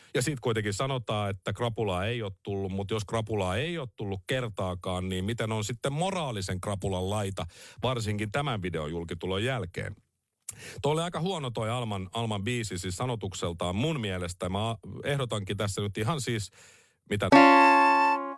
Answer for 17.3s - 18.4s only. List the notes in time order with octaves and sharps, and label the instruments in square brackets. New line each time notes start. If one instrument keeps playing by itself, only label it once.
[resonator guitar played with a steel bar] C#4 F4 [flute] A5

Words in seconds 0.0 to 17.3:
Ja sitten kuitenkin sanotaan, että krapulaa ei ole tullut, mutta jos krapulaa ei ole tullut kertaakaan, niin miten on sitten moraalisen krapulan laita, varsinkin tämän videon julkitulon jälkeen? Tuo oli aika huono toi Alman, Alman biisi siis sanotukseltaan mun mielestä. Mä ehdotankin tässä nyt ihan siis mitä